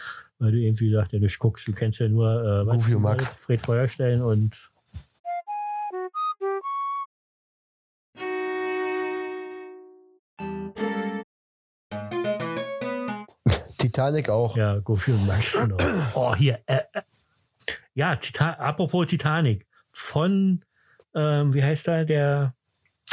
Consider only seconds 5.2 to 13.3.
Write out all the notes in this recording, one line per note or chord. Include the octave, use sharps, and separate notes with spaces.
F5
G#5
F#4
D#6
G4
C#6
D#4 F#4
E2 G3 A5
G3 G#3 A#3 C#4 A4
G#2
F4
G#3
E3
C#5
B3
G#3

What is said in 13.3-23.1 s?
Titanic auch. ja, Goofy und Max. Genau. Oh, hier. Äh, äh. Ja, Titan apropos Titanic. Von, ähm, wie heißt er, der